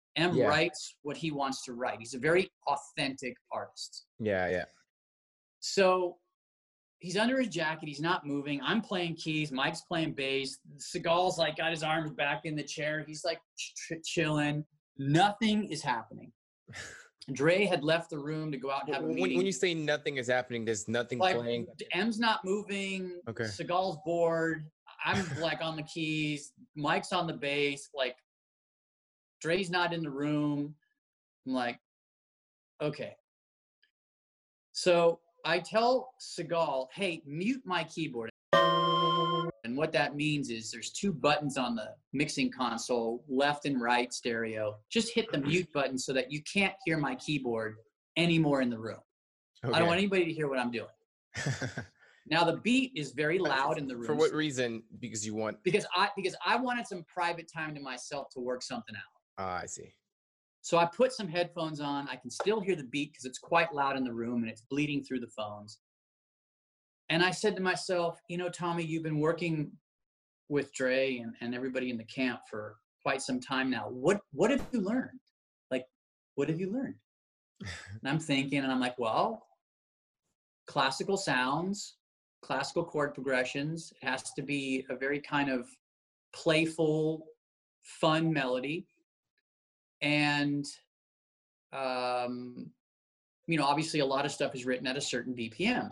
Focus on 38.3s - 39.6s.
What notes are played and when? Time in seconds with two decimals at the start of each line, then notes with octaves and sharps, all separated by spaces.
38.53 E3 F4 C#5 E5 C6 D6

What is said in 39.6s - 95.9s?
And what that means is there's two buttons on the mixing console, left and right stereo. Just hit the mute button so that you can't hear my keyboard anymore in the room. I don't want anybody to hear what I'm doing. Now the beat is very loud in the room. For what reason? Because you want. because I because I wanted some private time to myself to work something out. Ah, I see. So I put some headphones on. I can still hear the beat because it's quite loud in the room and it's bleeding through the phones. And I said to myself, you know, Tommy, you've been working with Dre and, and everybody in the camp for quite some time now. What what have you learned? Like, what have you learned? and I'm thinking, and I'm like, well, classical sounds, classical chord progressions. It has to be a very kind of playful, fun melody. And um, you know, obviously a lot of stuff is written at a certain BPM.